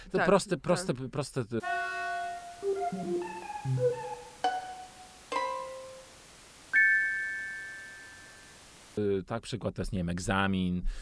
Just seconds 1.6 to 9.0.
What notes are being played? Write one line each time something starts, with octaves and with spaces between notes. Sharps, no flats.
F#4 F5
G4
F5
F#3
F4
A5
G#5
C3
B4
A5
G#5
F#5
C5 B5
G6 A6 C#7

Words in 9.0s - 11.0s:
y, tak, przykład to jest, nie wiem, egzamin,